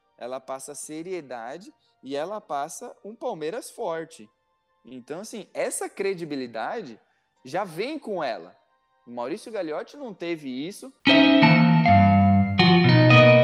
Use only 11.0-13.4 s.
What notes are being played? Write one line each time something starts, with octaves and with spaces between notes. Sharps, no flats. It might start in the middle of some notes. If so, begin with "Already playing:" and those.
C#4 D#4 C5 E5
E3 A#3 A5
G2 F5
F3 F#4
B2 D#4
B2 A#3 B3 D#5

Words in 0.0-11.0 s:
ela passa seriedade e ela passa um Palmeiras forte. Então, assim, essa credibilidade já vem com ela. O Maurício Gagliotti não teve isso.